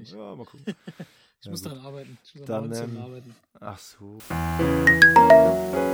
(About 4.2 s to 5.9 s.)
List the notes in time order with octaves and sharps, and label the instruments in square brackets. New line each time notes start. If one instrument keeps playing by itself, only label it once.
[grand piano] E2
C#3 E3
[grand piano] E3 [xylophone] A#6
[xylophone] G#6
[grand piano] A#3 C#4 [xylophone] A#5
[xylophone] E5
[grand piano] F#3
C#4 G#4 B4